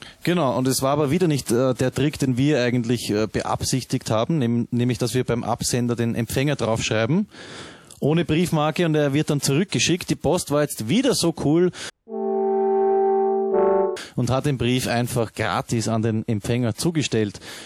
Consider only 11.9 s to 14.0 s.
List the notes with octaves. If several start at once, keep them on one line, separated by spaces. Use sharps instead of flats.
A3 G4
G3 F#4 A4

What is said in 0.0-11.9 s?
Genau, und es war aber wieder nicht äh, der Trick, den wir eigentlich äh, beabsichtigt haben, nehm, nämlich, dass wir beim Absender den Empfänger draufschreiben, ohne Briefmarke und er wird dann zurückgeschickt. Die Post war jetzt wieder so cool